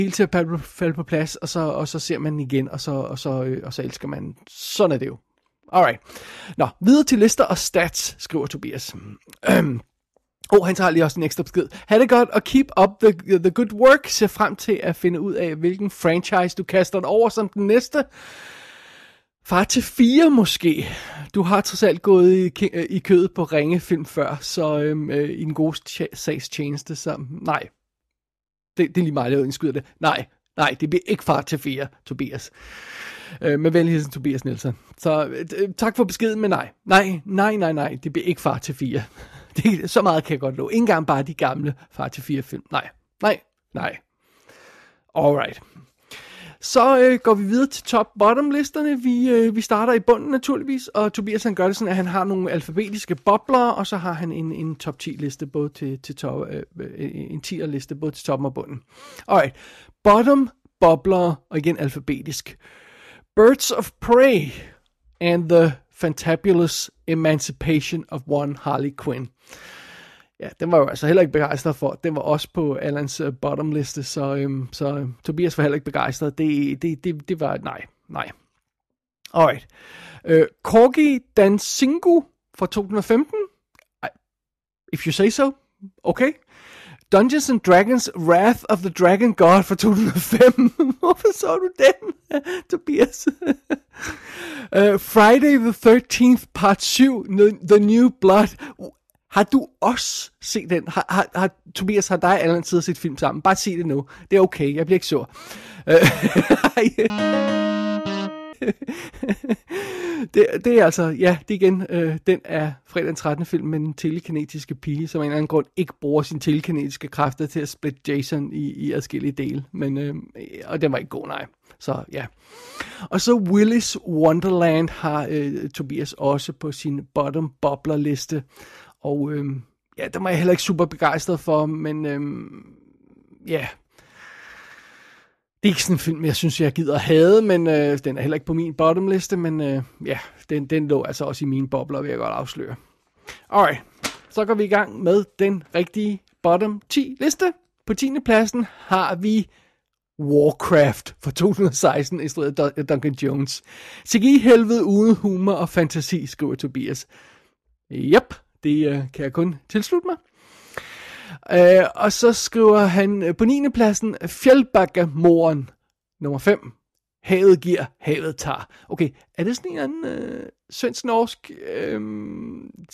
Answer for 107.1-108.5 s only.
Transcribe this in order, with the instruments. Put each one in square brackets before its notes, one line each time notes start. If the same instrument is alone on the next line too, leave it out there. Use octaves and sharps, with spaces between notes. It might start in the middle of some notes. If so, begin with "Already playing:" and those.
Already playing: [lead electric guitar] G#3
[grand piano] D#4
C#4
D#4
[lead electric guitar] G3